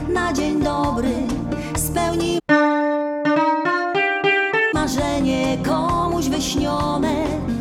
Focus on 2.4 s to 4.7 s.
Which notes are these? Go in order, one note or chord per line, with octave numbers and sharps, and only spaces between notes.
D4
D4
D#4
F4
G4
G4
A4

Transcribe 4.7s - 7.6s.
marzenie komuś wyśnione.